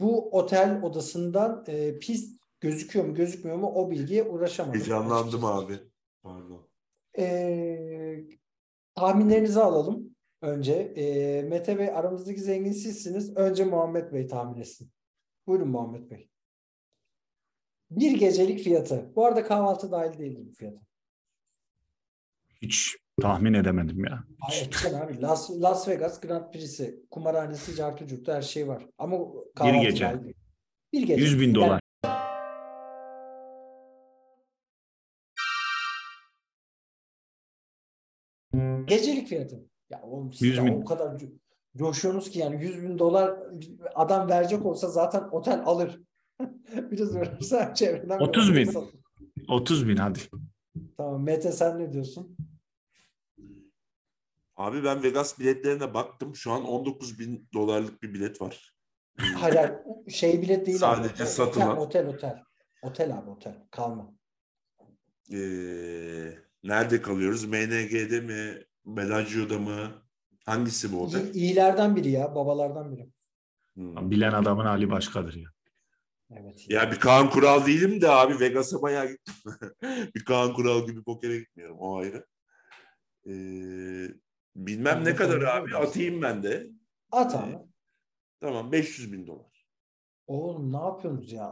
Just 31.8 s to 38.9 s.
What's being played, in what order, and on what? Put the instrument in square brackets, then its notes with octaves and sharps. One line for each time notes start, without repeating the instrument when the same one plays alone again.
[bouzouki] C4 C5 D#5 [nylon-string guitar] D5
[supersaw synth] D6 E6 F6 G6 A#6 D7
[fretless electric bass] C3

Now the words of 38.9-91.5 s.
gecelik fiyatı. Ya oğlum siz 100 daha bin. o kadar co- coşuyorsunuz ki yani 100 bin dolar adam verecek olsa zaten otel alır. Biraz uğraşsa çevreden bir 30 otel bin. satın. 30 bin hadi. Tamam Mete sen ne diyorsun? Abi ben Vegas biletlerine baktım. Şu an 19 bin dolarlık bir bilet var. Hayır, hayır şey bilet değil abi. Sadece Otel, satılan. Otel otel. Otel abi otel. Kalma. Ee, nerede kalıyoruz? MNG'de mi? Bellagio'da mı? Hangisi bu otel? İyi, iyilerden biri ya. Babalardan biri. Hmm. Bilen adamın hali başkadır ya. Evet. Ya bir Kaan Kural değilim de abi Vegas'a bayağı gittim. bir Kaan Kural gibi pokere gitmiyorum o ayrı. Ee, bilmem Ben ne kadar abi atayım ben de. At abi. Tamam 500 bin dolar. Oğlum ne yapıyorsunuz ya?